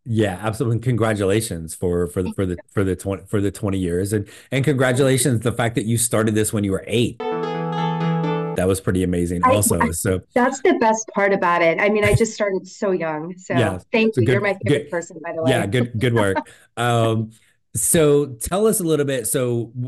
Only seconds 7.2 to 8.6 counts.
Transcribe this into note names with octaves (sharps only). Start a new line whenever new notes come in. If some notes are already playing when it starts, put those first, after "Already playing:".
Already playing: B3 A4
E3
G#4
E3
G#4
E3 A4
E3 G#4
D4 A4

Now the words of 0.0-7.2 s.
Yeah, absolutely. Congratulations for for the for the for the 20 for the 20 years and and congratulations the fact that you started this when you were 8.